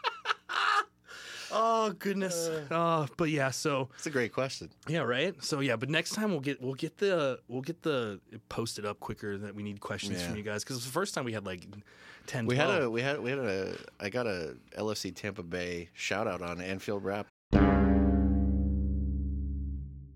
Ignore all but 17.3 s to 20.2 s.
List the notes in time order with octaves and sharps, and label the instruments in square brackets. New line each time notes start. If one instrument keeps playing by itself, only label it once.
[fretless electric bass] C#2 G2 C#3